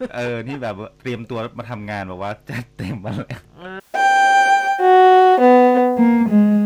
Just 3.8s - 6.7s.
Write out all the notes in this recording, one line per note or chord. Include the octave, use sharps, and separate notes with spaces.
G5
F#4
B3
A#3
G#3